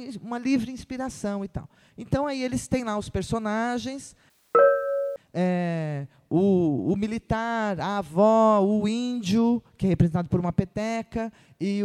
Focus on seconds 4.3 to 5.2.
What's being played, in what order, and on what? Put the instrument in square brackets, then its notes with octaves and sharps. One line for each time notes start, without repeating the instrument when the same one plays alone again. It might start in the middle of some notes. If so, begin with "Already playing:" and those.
[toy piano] A#4 C#5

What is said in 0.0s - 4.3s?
uma livre inspiração e tal. Então aí eles têm lá os personagens,